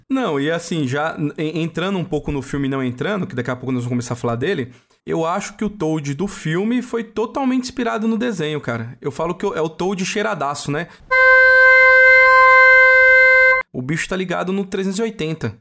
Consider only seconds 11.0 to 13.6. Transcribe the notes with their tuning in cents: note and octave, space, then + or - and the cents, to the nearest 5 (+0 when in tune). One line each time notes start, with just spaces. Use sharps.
C5 -15